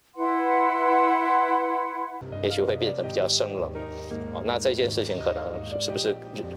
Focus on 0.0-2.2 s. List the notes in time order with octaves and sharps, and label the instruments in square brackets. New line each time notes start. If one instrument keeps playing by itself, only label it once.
[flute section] E4 B4 F#5 C6